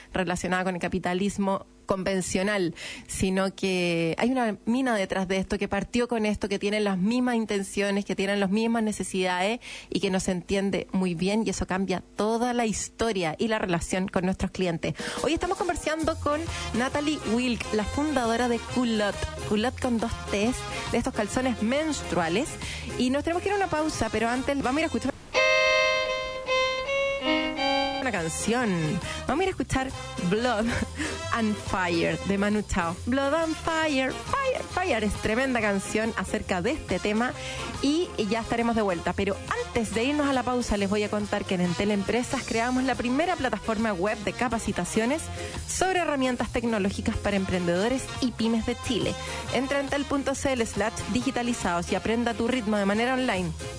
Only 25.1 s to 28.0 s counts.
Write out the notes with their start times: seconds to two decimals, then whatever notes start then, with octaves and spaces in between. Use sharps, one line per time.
25.33 C5 D#5
26.07 C5
26.47 C5
26.86 C#5
27.22 C4 D#4
27.56 C#4 G5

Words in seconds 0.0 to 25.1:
relacionada con el capitalismo convencional, sino que hay una mina detrás de esto que partió con esto, que tiene las mismas intenciones, que tiene las mismas necesidades y que nos entiende muy bien y eso cambia toda la historia y la relación con nuestros clientes. Hoy estamos conversando con Natalie Wilk, la fundadora de Culot, Culot con dos T's, de estos calzones menstruales. Y nos tenemos que ir a una pausa, pero antes vamos a ir a escuchar